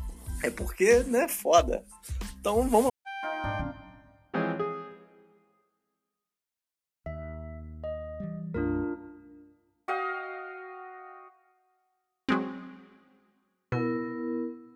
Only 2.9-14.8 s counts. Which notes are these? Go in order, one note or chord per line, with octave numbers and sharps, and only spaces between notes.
G5
D#4 F4
G#2 D4
C4 C#4
E3 F3 G#3 C4 G#4 C#5
G#4
D#2 E5
D#5
E3 G3
B1 F#2 A3 D4 F4 A#4
F#4 D#5 F5 G5
F#3 G#3 C4
B2 B3 E4 A#4